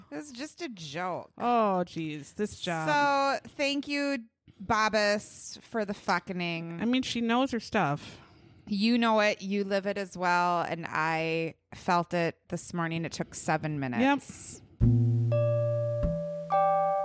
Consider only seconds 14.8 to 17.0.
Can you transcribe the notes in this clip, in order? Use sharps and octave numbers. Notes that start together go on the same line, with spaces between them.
A#2 B3
D5
E3
D5 G5 D6